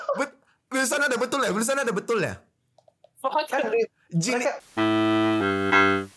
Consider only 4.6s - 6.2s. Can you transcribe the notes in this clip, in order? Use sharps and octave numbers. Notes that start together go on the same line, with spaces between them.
A2
G2
G2